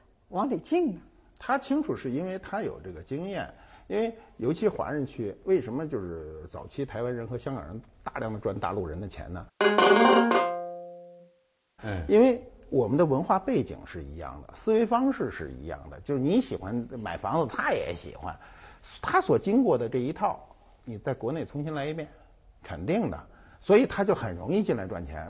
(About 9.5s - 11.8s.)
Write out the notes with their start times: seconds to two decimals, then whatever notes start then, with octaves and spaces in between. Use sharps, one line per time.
9.61 G#3
9.78 F3
9.86 G#3
9.96 A#3
10.05 C4
10.12 A#3
10.31 F3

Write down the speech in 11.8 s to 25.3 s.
嗯因为我们的文化背景是一样的，思维方式是一样的，就是你喜欢买房子，他也喜欢，他所经过的这一套，你在国内重新来一遍，肯定的。所以他就很容易进来赚钱。